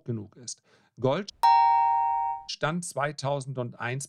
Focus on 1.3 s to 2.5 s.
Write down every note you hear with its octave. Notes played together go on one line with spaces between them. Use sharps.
G5 A#5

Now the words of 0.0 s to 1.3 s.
genug ist. Gold